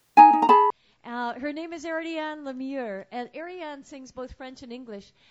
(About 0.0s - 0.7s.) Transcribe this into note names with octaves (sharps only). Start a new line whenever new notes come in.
D#4 G#5 A#5
D#4
A#5
G#4 A5 B5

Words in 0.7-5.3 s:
Uh, her name is Ariane Lemieux, and Ariane sings both French and English.